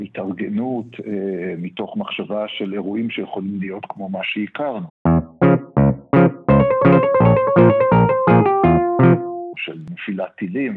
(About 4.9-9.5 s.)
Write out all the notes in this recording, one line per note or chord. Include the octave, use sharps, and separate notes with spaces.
E2
C#3 F3
C#2
C#3 F3
C#2 C5
C#5
C5
C#3 F3 C#5
C5
C#5
C5
A#1 C#5
C5
C#5
A#2 F3 C5
C#5
C5
A#1 A#4
C5
A#2 F3 G#4
G4
E2 F4
C3 F3